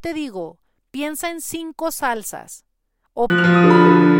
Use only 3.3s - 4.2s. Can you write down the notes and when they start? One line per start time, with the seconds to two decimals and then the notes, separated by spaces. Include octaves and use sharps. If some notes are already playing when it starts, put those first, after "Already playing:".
Already playing: F3 F#6
3.38 F6
3.44 F3
3.54 D#6
3.64 D3
3.70 B5
3.86 D3